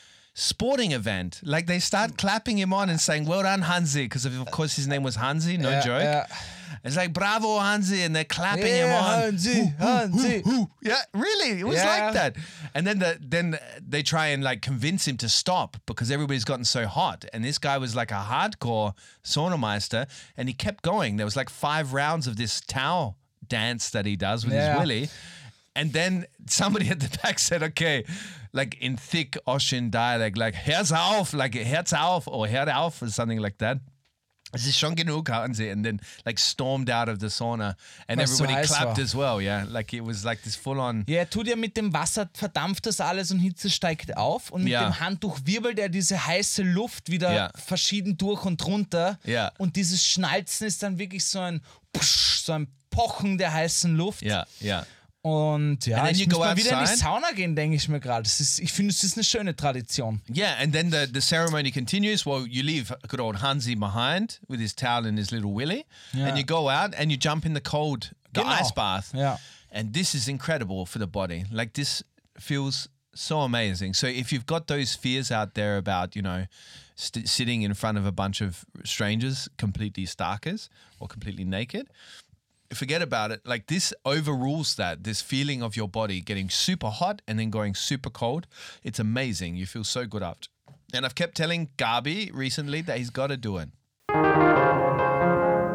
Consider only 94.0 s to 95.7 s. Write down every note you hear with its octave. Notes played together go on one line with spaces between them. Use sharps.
G#4
D#3
G4
D#3
F4
C#3 C5
C#3
C#3 C5
F3
G#3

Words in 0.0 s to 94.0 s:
sporting event. Like they start clapping him on and saying, "Well done, Hansi," because of, of course his name was Hansi. No Yeah, joke. yeah. It's like "Bravo, Hansi," and they're clapping him Yeah, on. Hansi, Hansi. Yeah, really, it was Yeah. like that. And then the then they try and like convince him to stop because everybody's gotten so hot. And this guy was like a hardcore saunameister, and he kept going. There was like five rounds of this towel dance that he does with Yeah. his willy. And then somebody at the back said, okay, like in thick Austrian dialect, like Herz auf, like Herz auf or Herd auf or something like that. Es ist schon genug, hatten sie. And then like stormed out of the sauna and Weil's so everybody heiß clapped war. as well, yeah. Like it was like this full on. Ja, er tut ja mit dem Wasser, verdampft das alles und Hitze steigt auf und mit Ja. dem Handtuch wirbelt er diese heiße Luft wieder Ja. verschieden durch und runter. Ja. Und dieses Schnalzen ist dann wirklich so ein Pusch, so ein Pochen der heißen Luft. Yeah, yeah. Und ja, And then ich you muss go mal wieder in die outside. Sauna gehen, denke ich mir gerade. Ich finde, es ist eine schöne Tradition. Yeah, and then the, the ceremony continues. Well, you leave a good old Hansi behind with his towel and his little willy, Yeah. and you go out and you jump in the cold, the Genau. ice bath. Yeah. And this is incredible for the body. Like this feels so amazing. So if you've got those fears out there about, you know, st- sitting in front of a bunch of strangers, completely starkers or completely naked, forget about it. Like this overrules that. This feeling of your body getting super hot and then going super cold. It's amazing. You feel so good after. And I've kept telling Gabi recently that he's got to do it.